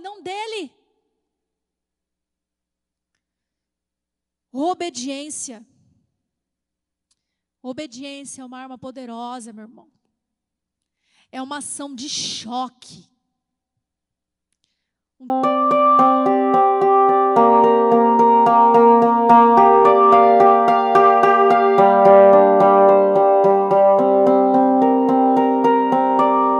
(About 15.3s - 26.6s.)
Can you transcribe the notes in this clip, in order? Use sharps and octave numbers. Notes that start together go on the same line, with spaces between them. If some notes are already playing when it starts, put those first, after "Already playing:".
Already playing: C4
D5
D5
C4
G4
C4
G4
D5
A#3
A#4
A#3
A#4
A#3
A#3
A#3
A#3
G4
D5
F5
G4
F5
G4
G4
F5
G3
G3
D4
G3
C5
G3
G3
G3
C4
C4
C4
A#4
C4
A#4
A#4
C4
D5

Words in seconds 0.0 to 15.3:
não dele. Obediência. Obediência é uma arma poderosa, meu irmão. É uma ação de choque. Um